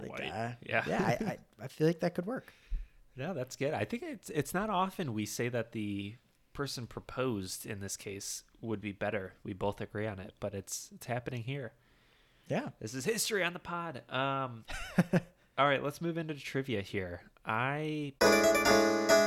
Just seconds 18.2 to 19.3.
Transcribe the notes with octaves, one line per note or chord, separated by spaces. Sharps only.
A2 G#3 D4 B4
D5
E5
D5
A2 G#3 D4 F5
G#3 D4 E5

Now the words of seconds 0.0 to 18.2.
Like, white. uh, yeah. yeah. I, I I feel like that could work. No, that's good. I think it's it's not often we say that the person proposed in this case would be better. We both agree on it, but it's it's happening here. Yeah. This is history on the pod. Um, all right, let's move into trivia here. I